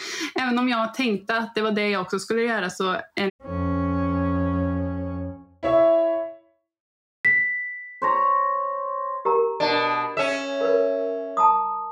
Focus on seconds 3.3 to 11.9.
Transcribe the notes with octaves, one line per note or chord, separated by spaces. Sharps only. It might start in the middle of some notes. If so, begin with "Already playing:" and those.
F2 C#4
E4 C#5 E5
B6
C5 C#5 A#5
G4 A#4 A#5
B2 D4
C#4 E5
A#4 B4
A5 A#5 D#6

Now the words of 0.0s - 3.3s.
även om jag tänkte att det var det jag också skulle göra så är det